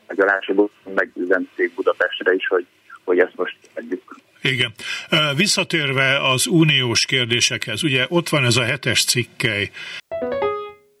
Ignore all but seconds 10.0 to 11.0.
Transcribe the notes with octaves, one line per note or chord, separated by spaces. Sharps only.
E5
B3
C#5
G#4